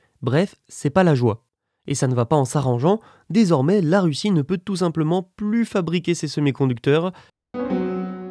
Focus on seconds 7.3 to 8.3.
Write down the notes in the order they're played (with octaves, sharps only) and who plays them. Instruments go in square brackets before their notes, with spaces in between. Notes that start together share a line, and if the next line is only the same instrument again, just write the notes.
[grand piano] B3
C#4
C4
F#3